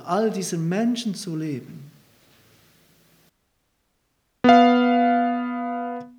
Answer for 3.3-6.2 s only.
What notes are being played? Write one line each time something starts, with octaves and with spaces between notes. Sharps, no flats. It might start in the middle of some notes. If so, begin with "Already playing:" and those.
B3 F5